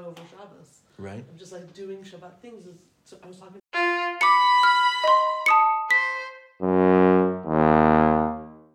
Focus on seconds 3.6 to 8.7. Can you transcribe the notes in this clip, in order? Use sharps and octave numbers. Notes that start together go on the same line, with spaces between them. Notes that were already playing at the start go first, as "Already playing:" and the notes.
F4
B5 D6 C#7
F6
D#5 C6
A5 D#6 C#7
C5 B6
F#2
D#2